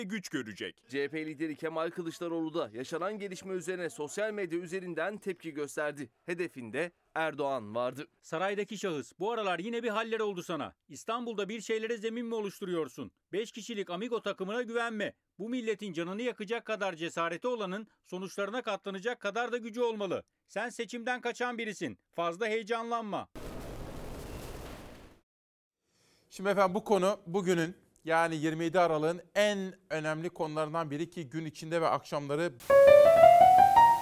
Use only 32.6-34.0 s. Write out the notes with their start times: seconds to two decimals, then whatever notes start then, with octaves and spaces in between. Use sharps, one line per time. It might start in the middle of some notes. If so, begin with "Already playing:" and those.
32.70 C#5
32.87 D5
33.05 E5
33.16 E5
33.23 F5
33.41 F#5
33.58 G5
33.76 A#5